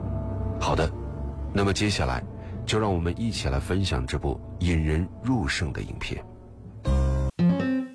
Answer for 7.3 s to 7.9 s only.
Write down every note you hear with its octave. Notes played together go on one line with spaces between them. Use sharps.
F3
C#4
C4